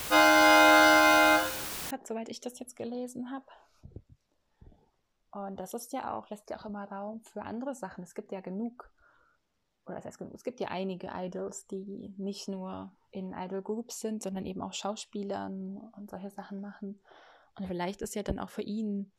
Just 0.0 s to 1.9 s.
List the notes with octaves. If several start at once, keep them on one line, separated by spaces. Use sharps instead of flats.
D#4 C5 F5 G#5 D#6 F#6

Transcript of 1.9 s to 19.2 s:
hat, soweit ich das jetzt gelesen habe. Und das ist ja auch, lässt ja auch immer Raum für andere Sachen. Es gibt ja genug, oder das heißt genug, es gibt ja einige Idols, die nicht nur in Idol Groups sind, sondern eben auch Schauspielern und solche Sachen machen. Und vielleicht ist ja dann auch für ihn